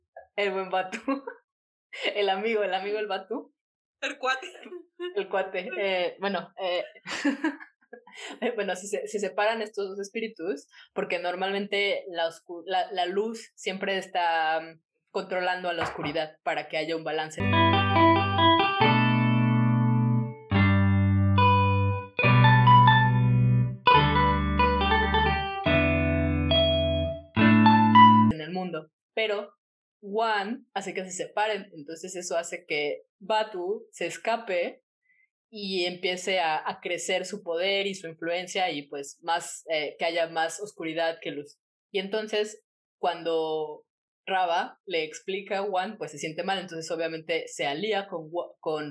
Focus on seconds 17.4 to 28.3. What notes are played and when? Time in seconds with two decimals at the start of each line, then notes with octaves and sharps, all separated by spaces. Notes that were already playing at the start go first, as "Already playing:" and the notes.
Already playing: G2 G3 B3
17.53 E4
17.73 G4
17.96 E4
18.16 G4
18.38 E4
18.59 G4
18.80 B2 A3 D4 A4
20.51 G2 G3 D4
21.38 B4
22.19 B4
22.23 B1 B2 G3 B3 D5
22.44 A5
22.67 B5
22.87 A5
23.87 B4
23.94 D2 D3 G3 A4
24.15 B4
24.59 B4
24.81 G4
24.91 A4
25.03 G4
25.14 A4
25.26 G4
25.66 E2 D3 B3 D4 E5
26.51 E5
27.37 A2 A3 D4
27.66 A5
27.95 B5